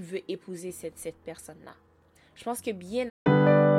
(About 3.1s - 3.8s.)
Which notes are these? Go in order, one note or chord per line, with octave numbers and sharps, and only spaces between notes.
D3 G3 B3 B4
D5